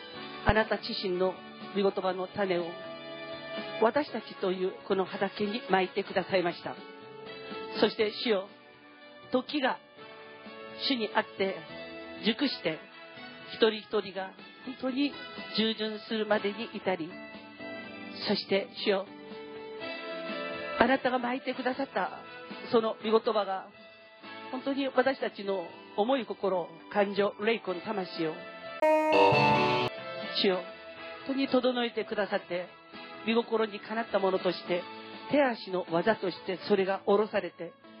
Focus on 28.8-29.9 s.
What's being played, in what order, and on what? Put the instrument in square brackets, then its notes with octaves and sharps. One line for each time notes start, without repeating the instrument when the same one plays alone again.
[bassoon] D#4
[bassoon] G2 [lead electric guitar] A5 A#5
[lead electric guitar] C#2 A5 [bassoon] D3
[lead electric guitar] B3 F#4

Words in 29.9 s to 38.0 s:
主よ本当に整えてくださって見心にかなったものとして手足の技としてそれが下ろされて